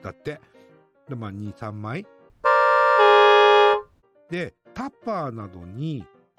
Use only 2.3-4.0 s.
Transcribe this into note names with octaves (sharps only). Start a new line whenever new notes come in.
A#4 C5 D5
G#4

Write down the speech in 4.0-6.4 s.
で、タッパーなどに、